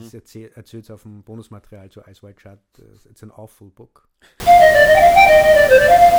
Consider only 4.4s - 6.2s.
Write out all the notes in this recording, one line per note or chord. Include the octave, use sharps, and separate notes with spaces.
F5
D#5
D5
D#5
G5
F5
G5
D#5
D#5
D5
C5
D5
F5
F5